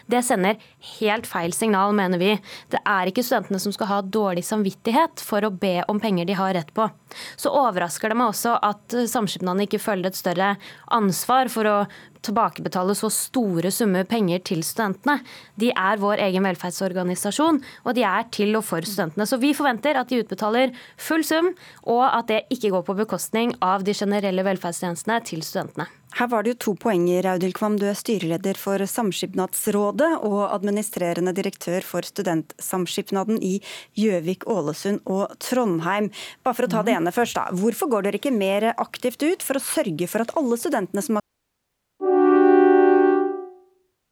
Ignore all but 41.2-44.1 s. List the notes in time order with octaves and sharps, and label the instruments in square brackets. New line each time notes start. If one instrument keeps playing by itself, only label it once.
[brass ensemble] D4 F#4 G4